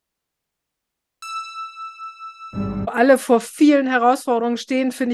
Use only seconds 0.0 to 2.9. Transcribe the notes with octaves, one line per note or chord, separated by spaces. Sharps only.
E6
G#1 G3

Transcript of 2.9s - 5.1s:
alle vor vielen Herausforderungen stehen, finde